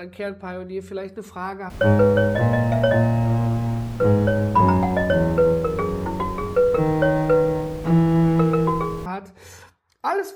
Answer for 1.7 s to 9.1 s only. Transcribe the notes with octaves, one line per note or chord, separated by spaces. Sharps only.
G#2 C#5
B4
C#5
A#2 D#5
D#5
E5
C#5
A#2 D#5
G#2 B4
C#5
F#2 B5
A#5
F#5
D#5
E2 C#5
B4
F#2 A#4
G#4
E4
F#4
G#4
B4
D#3 A#4
C#5
B4
E3
A#4
A#4
F#4
G#4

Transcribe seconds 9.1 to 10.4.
hat. Alles